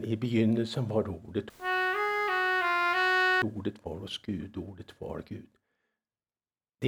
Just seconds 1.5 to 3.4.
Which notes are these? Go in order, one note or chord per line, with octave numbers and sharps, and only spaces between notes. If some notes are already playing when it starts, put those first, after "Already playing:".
F#4
G#4
F#4
F4
F#4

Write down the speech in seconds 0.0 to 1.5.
i begynnelsen var ordet,